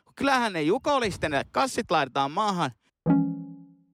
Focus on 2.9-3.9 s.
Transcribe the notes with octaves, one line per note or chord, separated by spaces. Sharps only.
E3 F3 G#3 C#4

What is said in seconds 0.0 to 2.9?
Kyllähän ne jukolisten ne kassit laitetaan maahan